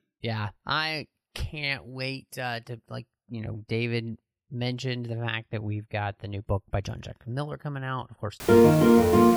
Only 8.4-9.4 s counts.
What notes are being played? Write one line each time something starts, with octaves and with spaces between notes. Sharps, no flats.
A#3 F4 A#4
D#3
A#3 F4 A#4
F2
F3 A#3 F4